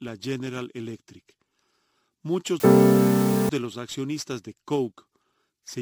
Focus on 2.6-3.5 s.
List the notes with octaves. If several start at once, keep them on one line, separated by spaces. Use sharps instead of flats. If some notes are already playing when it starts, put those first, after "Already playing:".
C3 G3 A#3 A4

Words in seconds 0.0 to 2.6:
la General Electric. Muchos